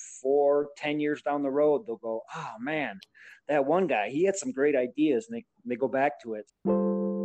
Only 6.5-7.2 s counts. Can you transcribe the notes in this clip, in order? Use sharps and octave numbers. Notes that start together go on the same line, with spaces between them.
G3 F4 A4 C5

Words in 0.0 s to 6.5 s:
four, ten years down the road, they'll go, "Oh man, that one guy, he had some great ideas," and they they go back to it.